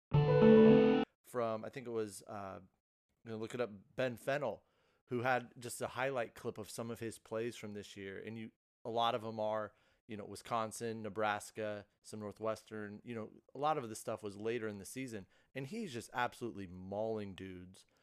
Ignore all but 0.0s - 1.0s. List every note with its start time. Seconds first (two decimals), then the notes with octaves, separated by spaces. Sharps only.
0.14 D3 A4
0.28 B4
0.42 A3 A4
0.56 B4
0.70 C4